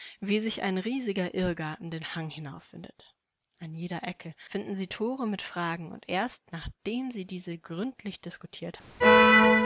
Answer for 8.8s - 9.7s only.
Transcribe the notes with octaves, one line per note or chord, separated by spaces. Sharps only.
A3 B4